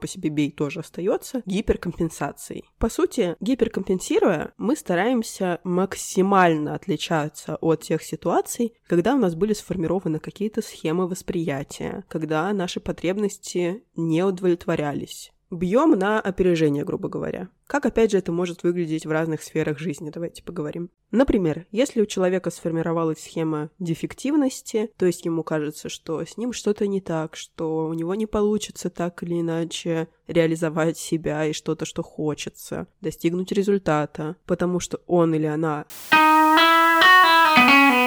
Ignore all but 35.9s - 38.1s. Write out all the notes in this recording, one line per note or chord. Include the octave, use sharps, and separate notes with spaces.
D#4
E4
F#4
E4
D#4
B3
C#4
B3